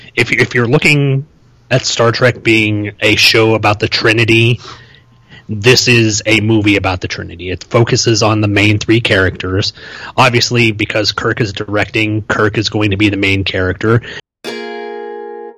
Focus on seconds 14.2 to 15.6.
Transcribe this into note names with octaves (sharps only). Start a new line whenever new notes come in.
A#3 F4 G#4 A#4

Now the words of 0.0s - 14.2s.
if if you're looking at Star Trek being a show about the Trinity, this is a movie about the Trinity. It focuses on the main three characters. Obviously, because Kirk is directing, Kirk is going to be the main character,